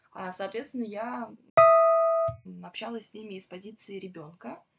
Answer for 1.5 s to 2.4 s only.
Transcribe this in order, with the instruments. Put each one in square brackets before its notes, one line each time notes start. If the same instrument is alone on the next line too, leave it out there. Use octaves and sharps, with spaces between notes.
[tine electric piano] E5 D#6